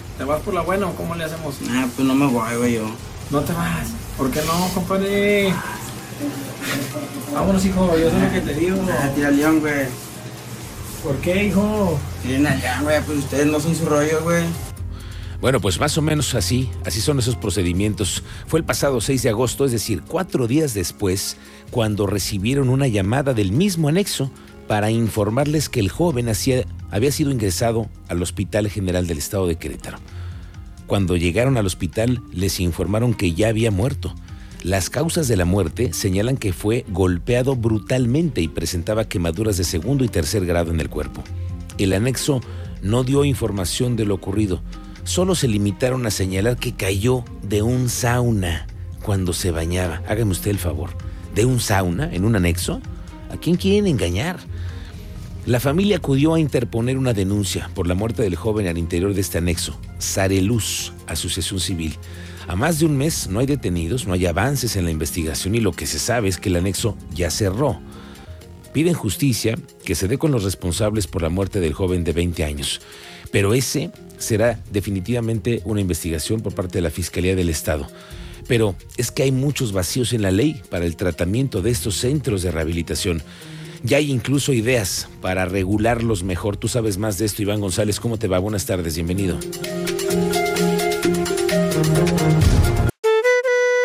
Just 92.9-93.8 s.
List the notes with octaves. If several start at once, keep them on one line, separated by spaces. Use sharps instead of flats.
A4
B4
C5
B4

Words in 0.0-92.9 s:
¿Te vas por la buena o cómo le hacemos? Ah, pues no me voy, güey, yo. No te vas. ¿Por qué no, compadre? Vámonos, hijo, yo sé lo que te digo. Ah, tira león, güey. ¿Por qué, hijo? Tienen allá, güey, pues ustedes no son su rollo, güey. Bueno, pues más o menos así, así son esos procedimientos. Fue el pasado 6 de agosto, es decir, cuatro días después, cuando recibieron una llamada del mismo anexo para informarles que el joven había sido ingresado al Hospital General del Estado de Querétaro. Cuando llegaron al hospital les informaron que ya había muerto. Las causas de la muerte señalan que fue golpeado brutalmente y presentaba quemaduras de segundo y tercer grado en el cuerpo. El anexo no dio información de lo ocurrido, solo se limitaron a señalar que cayó de un sauna cuando se bañaba. Hágame usted el favor, ¿de un sauna en un anexo? ¿A quién quieren engañar? La familia acudió a interponer una denuncia por la muerte del joven al interior de este anexo, Sareluz, Asociación Civil. A más de un mes no hay detenidos, no hay avances en la investigación y lo que se sabe es que el anexo ya cerró. Piden justicia que se dé con los responsables por la muerte del joven de 20 años. Pero ese será definitivamente una investigación por parte de la Fiscalía del Estado. Pero es que hay muchos vacíos en la ley para el tratamiento de estos centros de rehabilitación. Ya hay incluso ideas para regularlos mejor. Tú sabes más de esto, Iván González. ¿Cómo te va? Buenas tardes, bienvenido.